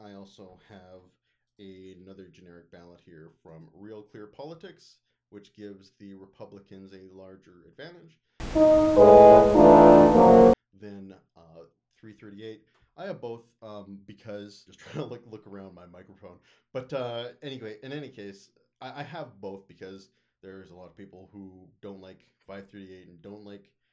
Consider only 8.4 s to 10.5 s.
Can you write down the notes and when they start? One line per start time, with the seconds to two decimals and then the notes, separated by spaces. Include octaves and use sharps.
8.56 D#4
8.97 A2 G#3 B4
9.55 E3 A3 B3 D4 D#4 F4
10.15 C#3 F3 F#3 A#3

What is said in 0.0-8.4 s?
I also have another generic ballot here from Real Clear Politics, which gives the Republicans a larger advantage